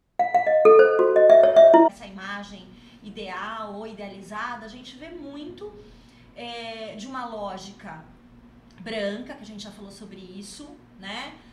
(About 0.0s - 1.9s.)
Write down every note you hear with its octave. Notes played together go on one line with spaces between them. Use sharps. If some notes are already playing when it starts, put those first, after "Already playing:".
F5
F5
D#5
A4
C5
F#4
D#5
E5
C#5
E5
E4